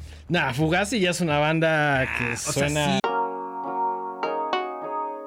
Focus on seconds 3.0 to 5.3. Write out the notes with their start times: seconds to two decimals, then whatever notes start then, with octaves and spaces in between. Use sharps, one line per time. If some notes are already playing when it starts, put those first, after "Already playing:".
3.04 F#3 A#3 C#4 A#4
3.64 F#3 A#3 C#4
4.23 D#4 G#4 A#4 C#5
4.53 F#4
4.82 D#4 G#4 C#5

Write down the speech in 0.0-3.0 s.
Nah, Fugazi ya es una banda que Ah, o sea, suena.